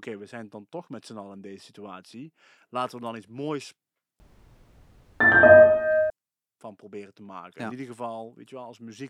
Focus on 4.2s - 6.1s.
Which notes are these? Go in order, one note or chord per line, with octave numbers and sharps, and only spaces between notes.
A6
G6
D#5